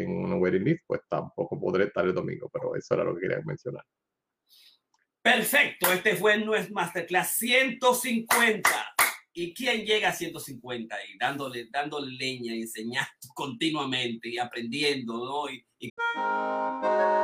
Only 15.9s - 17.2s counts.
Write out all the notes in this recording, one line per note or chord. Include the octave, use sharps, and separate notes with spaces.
A#4
G#3 C4 D#4
G#3 D#4 F#4 C5
C#5